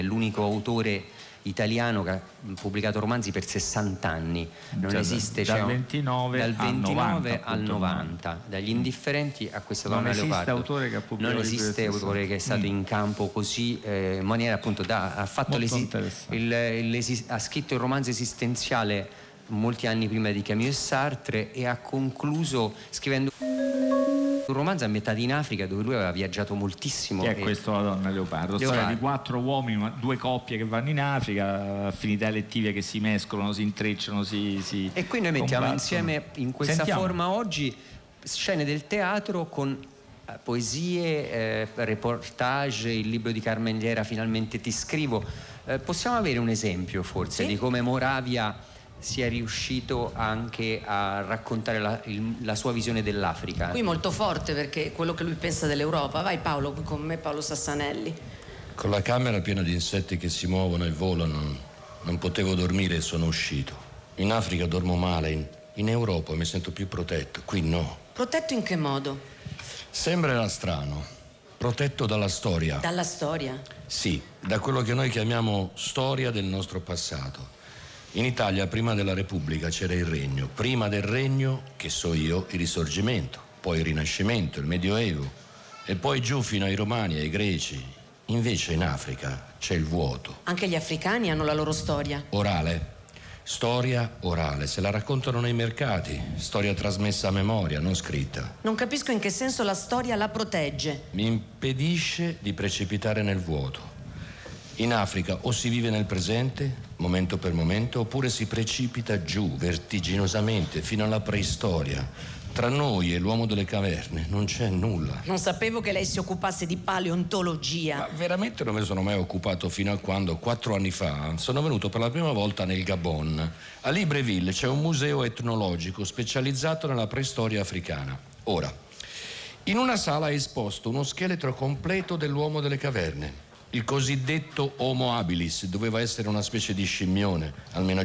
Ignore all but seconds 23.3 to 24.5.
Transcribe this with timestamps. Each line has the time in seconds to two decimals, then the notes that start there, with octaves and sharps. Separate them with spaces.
23.41 C4 D#5
23.58 C#5
23.74 C4 C5
23.82 D#5
23.91 C#5 C#6
23.98 D#5
24.07 C#4 C#5
24.24 C#5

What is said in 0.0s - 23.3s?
l'unico autore italiano che ha pubblicato romanzi per 60 anni. Non Cioè, esiste dal cioè, 29 dal al 29 90, al appunto, 90, dagli indifferenti a questa Non donna esiste leopardo. autore che ha pubblicato Non esiste autore che è stato Mm. in campo così eh, in maniera appunto da ha fatto l'esi- il- l'esi- ha scritto il romanzo esistenziale molti anni prima di Camus e Sartre e ha concluso scrivendo